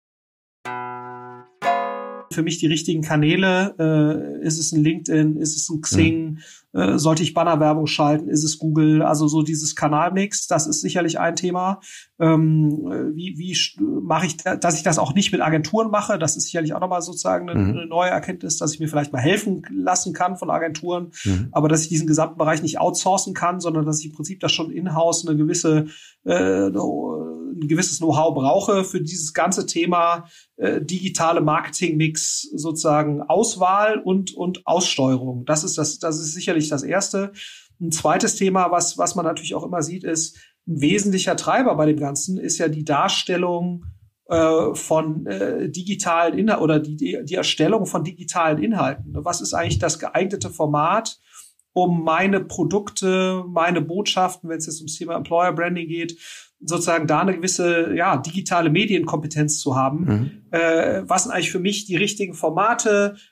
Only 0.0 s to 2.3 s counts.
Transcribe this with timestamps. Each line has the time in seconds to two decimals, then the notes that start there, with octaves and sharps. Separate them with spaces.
0.65 B2
1.62 G#3 B3 C#5 F5